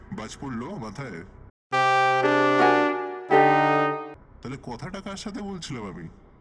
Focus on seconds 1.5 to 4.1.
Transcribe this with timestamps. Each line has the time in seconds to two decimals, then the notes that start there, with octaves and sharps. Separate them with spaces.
1.73 C3 G4
2.23 D4 G#4
2.59 F#4 A#4 G#5
3.31 D3 D#4 G4 A4 D#5